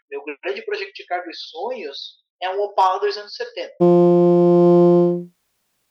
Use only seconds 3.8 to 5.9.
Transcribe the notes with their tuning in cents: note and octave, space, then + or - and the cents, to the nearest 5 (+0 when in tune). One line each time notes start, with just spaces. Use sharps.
F3 +0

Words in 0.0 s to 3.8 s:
Meu grande projeto de car dos sonhos é um Opala dos anos 70.